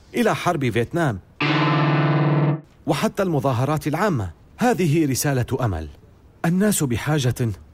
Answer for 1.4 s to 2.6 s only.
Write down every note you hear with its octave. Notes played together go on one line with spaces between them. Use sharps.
D3 E3